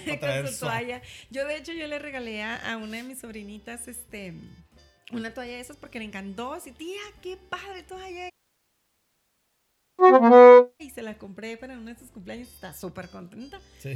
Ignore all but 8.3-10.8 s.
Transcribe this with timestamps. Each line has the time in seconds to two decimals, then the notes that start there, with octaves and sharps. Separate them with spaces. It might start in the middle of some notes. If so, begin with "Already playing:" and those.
10.01 F#4
10.10 C4
10.19 A#3
10.29 B3